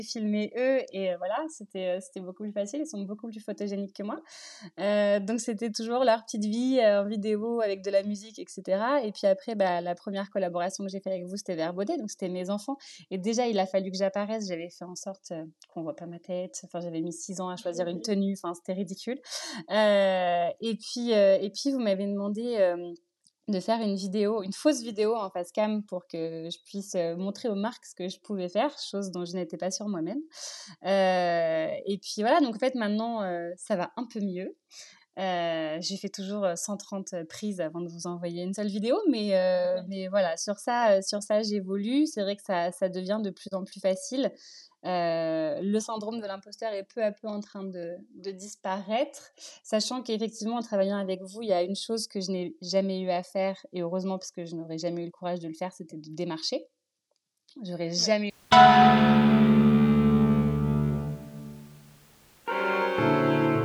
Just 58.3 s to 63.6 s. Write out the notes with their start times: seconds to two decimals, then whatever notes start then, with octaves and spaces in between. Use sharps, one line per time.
58.52 D2 G#3 A3 E5 F#5 B5
62.48 F#3 G3 C#4 A#4 C5
62.98 A#2 D3 E4 A4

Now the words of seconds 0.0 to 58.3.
filmais eux et voilà c'était c'était beaucoup plus facile, ils sont beaucoup plus photogéniques que moi. donc c'était toujours leur petite vie en vidéo avec de la musique etc. Et puis après bah, la première collaboration que j'ai fait avec vous c'était Verbaudet, donc c'était mes enfants. Et déjà il a fallu que j'apparaisse, j'avais fait en sorte qu'on voit pas ma tête, enfin j'avais mis six ans à choisir une tenue, enfin c'était ridicule euh, et puis, euh, et puis vous m'avez demandé euh, de faire une vidéo, une fausse vidéo en face cam pour que je puisse montrer aux marques ce que je pouvais faire, chose dont je n'étais pas sûre moi-même. et puis voilà, donc en fait maintenant ça va un peu mieux. Euh, j'ai fait toujours 130 prises avant de vous envoyer une seule vidéo, mais mais voilà sur ça sur ça j'évolue. C'est vrai que ça ça devient de plus en plus facile. Le syndrome de l'imposteur est peu à peu en train de, de disparaître, sachant qu'effectivement, en travaillant avec vous, il y a une chose que je n'ai jamais eu à faire, et heureusement parce que je n'aurais jamais eu le courage de le faire, c'était de démarcher. J'aurais jamais